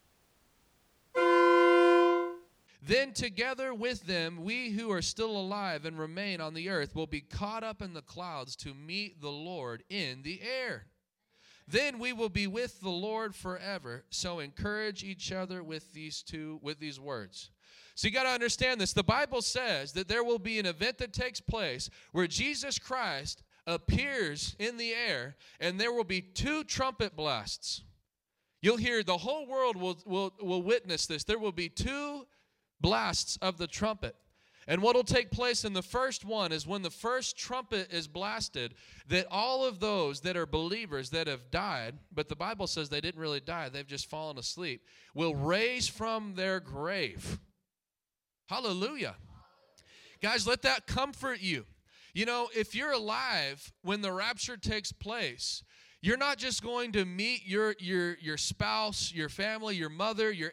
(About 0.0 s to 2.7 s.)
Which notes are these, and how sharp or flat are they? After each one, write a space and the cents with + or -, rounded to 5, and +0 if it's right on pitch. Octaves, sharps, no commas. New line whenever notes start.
F4 -5 B4 +45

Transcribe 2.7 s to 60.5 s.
Then, together with them, we who are still alive and remain on the earth will be caught up in the clouds to meet the Lord in the air. Then we will be with the Lord forever. So encourage each other with these two with these words. So you got to understand this. The Bible says that there will be an event that takes place where Jesus Christ appears in the air and there will be two trumpet blasts. You'll hear the whole world will, will, will witness this. There will be two blasts of the trumpet. And what will take place in the first one is when the first trumpet is blasted, that all of those that are believers that have died, but the Bible says they didn't really die, they've just fallen asleep, will raise from their grave. Hallelujah. Guys, let that comfort you. You know, if you're alive when the rapture takes place, you're not just going to meet your your your spouse, your family, your mother, your